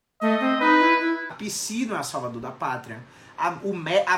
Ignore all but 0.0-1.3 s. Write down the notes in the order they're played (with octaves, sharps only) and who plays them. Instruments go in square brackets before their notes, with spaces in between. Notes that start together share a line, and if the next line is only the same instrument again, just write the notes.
[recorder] A3 [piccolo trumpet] D#5
[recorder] C4
[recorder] D#4 [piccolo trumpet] B4
[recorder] E4
E4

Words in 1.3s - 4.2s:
Psi não é a salvador da pátria, a, o, a